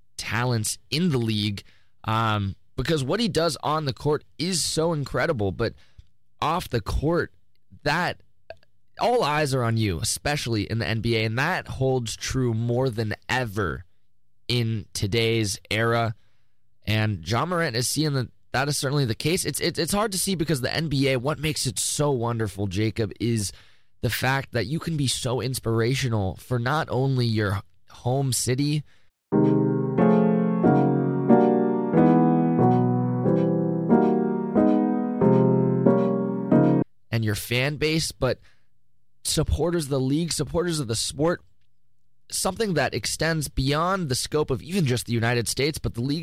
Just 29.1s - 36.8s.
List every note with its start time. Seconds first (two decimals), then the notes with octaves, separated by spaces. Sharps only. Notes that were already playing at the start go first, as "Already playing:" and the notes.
29.32 C3 D#3 G#3
29.98 F3 A3 C#4 F4 G#4
30.63 C#3 F#3 A#3 D#4 F#4
31.28 G3 A#3 D4 F#4
31.93 E3 G#3 B3 D#4
32.59 B2 F#3 B3
33.24 E3 G3 C4
33.89 G3 A#3 D#4 F#4
34.55 G#3 B3 D#4 G#4
35.21 C3 F3 G#3
35.86 G3 A#3 C#4
36.51 C#3 F3 A#3 D#4